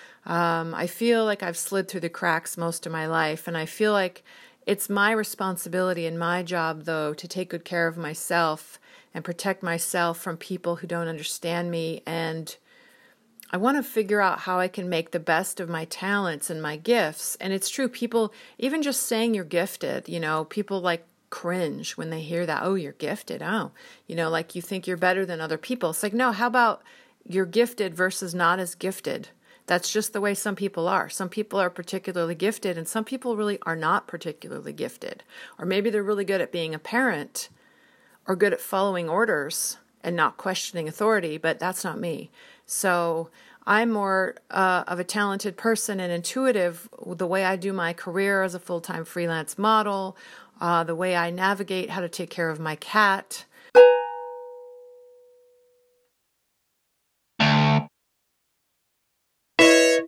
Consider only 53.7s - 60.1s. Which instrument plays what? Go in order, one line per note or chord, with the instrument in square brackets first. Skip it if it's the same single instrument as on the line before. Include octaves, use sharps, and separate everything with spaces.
[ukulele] B4 G#5 A#5
[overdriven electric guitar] D2
[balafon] E4 [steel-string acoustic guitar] B4 D#5 [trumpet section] C#5 [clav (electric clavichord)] E5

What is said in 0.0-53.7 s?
Um, I feel like I've slid through the cracks most of my life, and I feel like it's my responsibility and my job, though, to take good care of myself and protect myself from people who don't understand me and I want to figure out how I can make the best of my talents and my gifts. And it's true, people, even just saying you're gifted, you know, people like cringe when they hear that. Oh, you're gifted. Oh, you know, like you think you're better than other people. It's like, no, how about you're gifted versus not as gifted? That's just the way some people are. Some people are particularly gifted, and some people really are not particularly gifted. Or maybe they're really good at being a parent or good at following orders and not questioning authority, but that's not me. So I'm more uh, of a talented person and intuitive the way I do my career as a full time freelance model, uh, the way I navigate how to take care of my cat